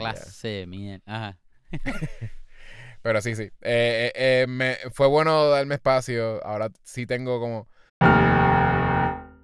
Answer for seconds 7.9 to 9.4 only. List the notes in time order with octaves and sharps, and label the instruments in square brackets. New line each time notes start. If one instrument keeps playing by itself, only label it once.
[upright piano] F1 D#2 F6